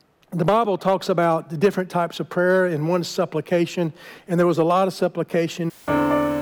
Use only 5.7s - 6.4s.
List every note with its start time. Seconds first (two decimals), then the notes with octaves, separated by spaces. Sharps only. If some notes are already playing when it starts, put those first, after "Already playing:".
5.88 E2 D3 C4 D5
6.11 D5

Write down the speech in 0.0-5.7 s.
the Bible talks about the different types of prayer, and one is supplication, and there was a lot of supplication.